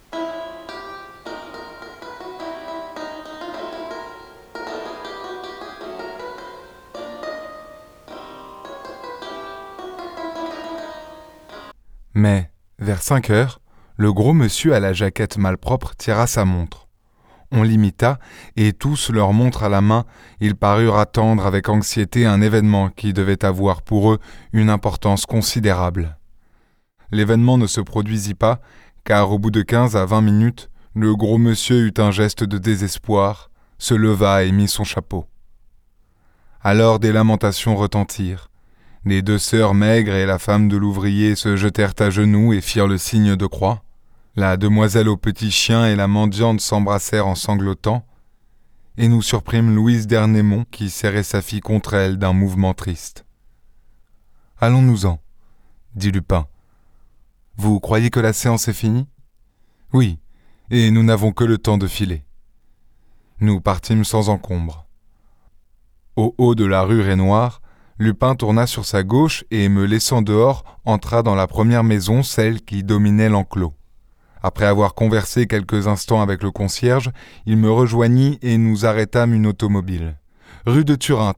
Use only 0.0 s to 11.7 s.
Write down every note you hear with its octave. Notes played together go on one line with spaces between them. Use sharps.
F3 G#3 C#4 E4
G4
D#3 G#3 C4 D#4 A#4
A#4
A#4
B4
F#4
G3 C4 D#4 E4
E4
D#4
D#4
F4
F#3 A3 C4 D#4 E4
E4
A#4
A#4
E3 G3 B3 D#4 A4
G#4
G4
F#4
G4
G#4
F#3 A3 C#4
A#4
B4
C5
F3 A#3 D4 D5
D#5
D#3 G3 C4
C#5
C5
B4
E3 A3 C#4 G4
F#4
F4
E4
F3 A#3 D4 E4
E4
D#4
E4
D#4
D#3 G#3 C#4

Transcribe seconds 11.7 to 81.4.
Mais, vers cinq heures, le gros monsieur à la jaquette malpropre tira sa montre. On l'imita, et tous leur montre à la main, ils parurent attendre avec anxiété un événement qui devait avoir pour eux une importance considérable. L'événement ne se produisit pas, car au bout de quinze à vingt minutes, le gros monsieur eut un geste de désespoir, se leva et mit son chapeau. Alors des lamentations retentirent. Les deux sœurs maigres et la femme de l'ouvrier se jetèrent à genoux et firent le signe de croix. La demoiselle au petit chien et la mendiante s'embrassèrent en sanglotant, et nous surprîmes Louise d'Ernemont qui serrait sa fille contre elle d'un mouvement triste. Allons-nous-en, dit Lupin. Vous croyez que la séance est finie? Oui, et nous n'avons que le temps de filer. Nous partîmes sans encombre. Au haut de la rue Rainoir, Lupin tourna sur sa gauche et, me laissant dehors, entra dans la première maison, celle qui dominait l'enclos. Après avoir conversé quelques instants avec le concierge, il me rejoignit et nous arrêtâmes une automobile. Rue de Turin,